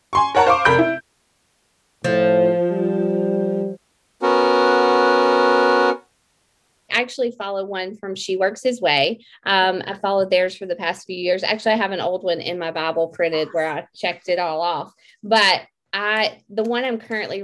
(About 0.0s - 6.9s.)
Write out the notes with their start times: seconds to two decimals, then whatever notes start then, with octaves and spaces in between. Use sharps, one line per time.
0.13 G#5 C6 C#6
0.35 A#4 C#5 F#5 A5 A#5
0.46 C5 F5 C#6 D6
0.65 F1 A#4 B5 G6 D7
0.78 E4
2.04 A2 F3
2.71 G3
4.22 B3 C#4 F#4 A#4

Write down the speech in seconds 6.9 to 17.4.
actually follow one from She Works His Way. Um, I followed theirs for the past few years. Actually, I have an old one in my Bible printed where I checked it all off. But I the one I'm currently